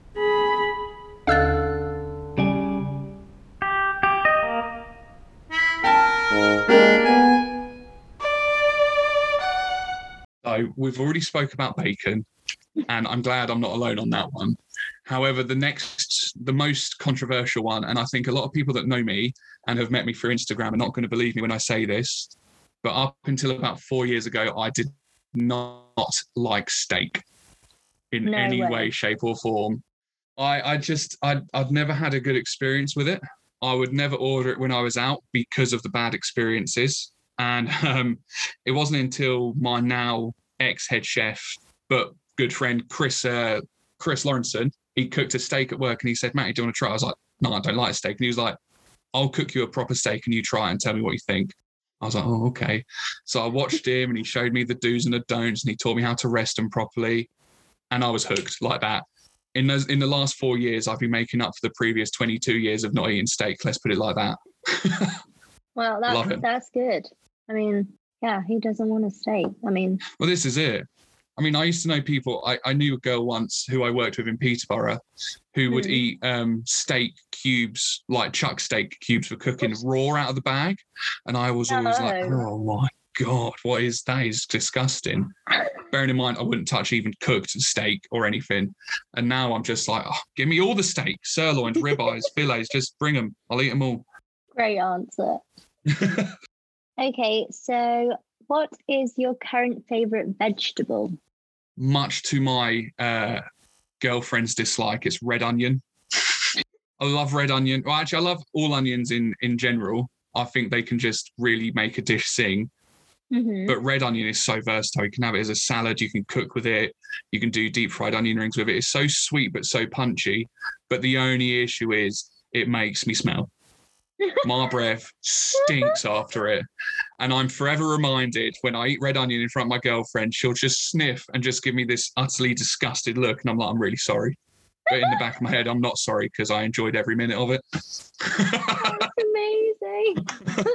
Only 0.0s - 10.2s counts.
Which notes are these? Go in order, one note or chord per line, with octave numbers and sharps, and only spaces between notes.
G#4 B5
D#2 D3 F5 E6 F#6 A6
C#3 G3 D5 G#5
G4
G4
D#5
A#3
E4
A#4 G5 A5
G#2
G#3 A#3 D4 G4 A#4
B3 G#5
D5
F#5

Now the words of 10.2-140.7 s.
So we've already spoke about bacon, and I'm glad I'm not alone on that one. However, the next, the most controversial one, and I think a lot of people that know me and have met me through Instagram are not going to believe me when I say this, but up until about four years ago, I did not like steak in No any way. way, shape, or form. I, I just, I'd, I'd never had a good experience with it. I would never order it when I was out because of the bad experiences. And um, it wasn't until my now ex head chef, but good friend Chris uh, Chris Lawrenson, he cooked a steak at work and he said, Matty, do you want to try? I was like, No, I don't like steak. And he was like, I'll cook you a proper steak and you try and tell me what you think. I was like, Oh, okay. So I watched him and he showed me the do's and the don'ts and he taught me how to rest them properly. And I was hooked like that. In those in the last four years, I've been making up for the previous 22 years of not eating steak. Let's put it like that. Well, Love that's good. I mean, yeah, who doesn't want a steak? I mean, Well, this is it. I mean, I used to know people. I, I knew a girl once who I worked with in Peterborough who would Hmm. eat um, steak cubes, like chuck steak cubes for cooking, raw out of the bag. And I was always like, No. oh my God, what is that? Is disgusting. Bearing in mind, I wouldn't touch even cooked steak or anything. And now I'm just like, oh, give me all the steak, sirloins, ribeyes, fillets, just bring them. I'll eat them all. great answer. Okay, so what is your current favorite vegetable? much to my uh, girlfriend's dislike, it's red onion. I love red onion. Well, actually, I love all onions in in general. I think they can just really make a dish sing. Mhm. But red onion is so versatile. You can have it as a salad. You can cook with it. You can do deep fried onion rings with it. It's so sweet but so punchy. But the only issue is it makes me smell. My breath stinks after it. And I'm forever reminded when I eat red onion in front of my girlfriend, she'll just sniff and just give me this utterly disgusted look. And I'm like, I'm really sorry. But in the back of my head, I'm not sorry because I enjoyed every minute of it. Amazing.